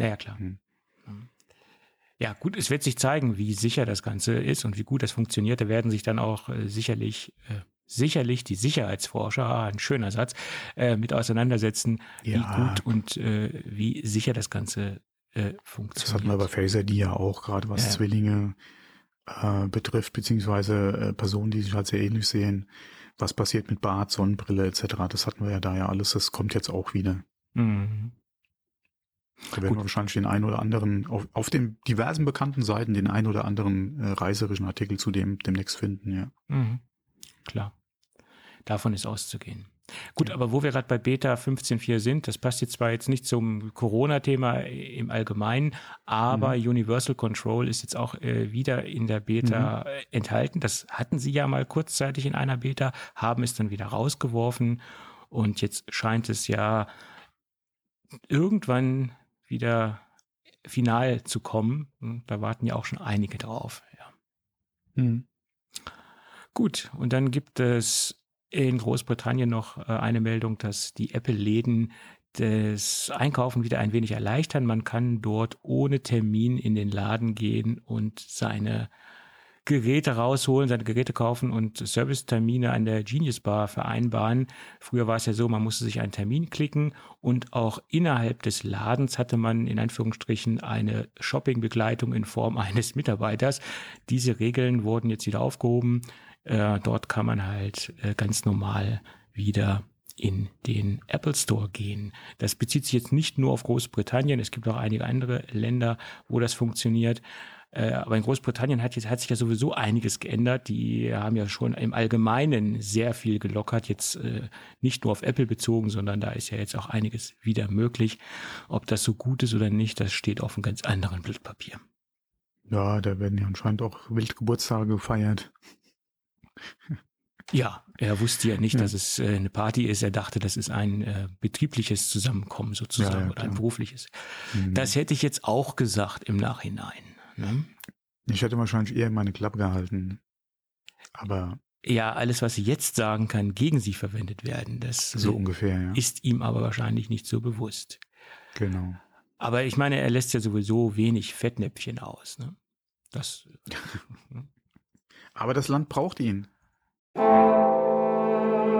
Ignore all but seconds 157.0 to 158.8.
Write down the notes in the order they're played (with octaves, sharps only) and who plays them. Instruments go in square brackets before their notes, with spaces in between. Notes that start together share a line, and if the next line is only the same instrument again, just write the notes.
[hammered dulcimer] C3 E3 C4 [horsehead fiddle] A3
[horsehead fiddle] A3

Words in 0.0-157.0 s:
Ja, ja, klar. Hm. Ja, gut, es wird sich zeigen, wie sicher das Ganze ist und wie gut das funktioniert. Da werden sich dann auch äh, sicherlich äh, sicherlich die Sicherheitsforscher, ah, ein schöner Satz, äh, mit auseinandersetzen, ja. wie gut und äh, wie sicher das Ganze äh, funktioniert. Das hatten wir bei Face ID ja auch, gerade was ja. Zwillinge äh, betrifft, beziehungsweise äh, Personen, die sich halt sehr ähnlich sehen. Was passiert mit Bart, Sonnenbrille etc., das hatten wir ja da ja alles, das kommt jetzt auch wieder. Mhm. Da werden Gut. wir wahrscheinlich den einen oder anderen, auf, auf den diversen bekannten Seiten, den einen oder anderen äh, reiserischen Artikel zu dem demnächst finden, ja. Mhm. Klar. Davon ist auszugehen. Gut, ja. aber wo wir gerade bei Beta 15.4 sind, das passt jetzt zwar jetzt nicht zum Corona-Thema im Allgemeinen, aber mhm. Universal Control ist jetzt auch äh, wieder in der Beta mhm. enthalten. Das hatten sie ja mal kurzzeitig in einer Beta, haben es dann wieder rausgeworfen und jetzt scheint es ja irgendwann wieder final zu kommen. Hm, da warten ja auch schon einige drauf. Ja. Mhm. Gut, und dann gibt es in Großbritannien noch äh, eine Meldung, dass die Apple-Läden das Einkaufen wieder ein wenig erleichtern. Man kann dort ohne Termin in den Laden gehen und seine Geräte rausholen, seine Geräte kaufen und Servicetermine an der Genius Bar vereinbaren. Früher war es ja so, man musste sich einen Termin klicken und auch innerhalb des Ladens hatte man in Anführungsstrichen eine Shoppingbegleitung in Form eines Mitarbeiters. Diese Regeln wurden jetzt wieder aufgehoben. Äh, dort kann man halt äh, ganz normal wieder in den Apple Store gehen. Das bezieht sich jetzt nicht nur auf Großbritannien, es gibt auch einige andere Länder, wo das funktioniert. Äh, aber in Großbritannien hat, jetzt, hat sich ja sowieso einiges geändert. Die haben ja schon im Allgemeinen sehr viel gelockert, jetzt äh, nicht nur auf Apple bezogen, sondern da ist ja jetzt auch einiges wieder möglich. Ob das so gut ist oder nicht, das steht auf einem ganz anderen Blatt Papier. Ja, da werden ja anscheinend auch Wildgeburtstage gefeiert. Ja, er wusste ja nicht, ja. dass es äh, eine Party ist. Er dachte, das ist ein äh, betriebliches Zusammenkommen sozusagen ja, ja, oder ein berufliches. Mhm. Das hätte ich jetzt auch gesagt im Nachhinein. Ne? Ich hätte wahrscheinlich eher meine Klappe gehalten. Aber. Ja, alles, was sie jetzt sagen kann, gegen sie verwendet werden. Das so ungefähr, ist ihm aber wahrscheinlich nicht so bewusst. Genau. Aber ich meine, er lässt ja sowieso wenig Fettnäpfchen aus. Ne? Das. aber das Land braucht ihn.